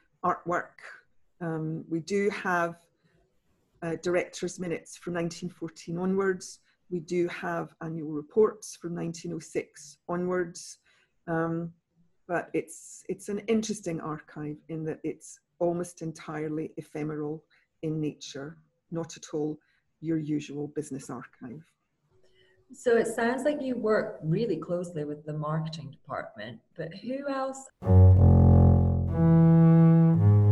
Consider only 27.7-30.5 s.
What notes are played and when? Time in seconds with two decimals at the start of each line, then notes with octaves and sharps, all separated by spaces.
27.83 F#2
28.18 F1
29.11 E3
30.19 G#2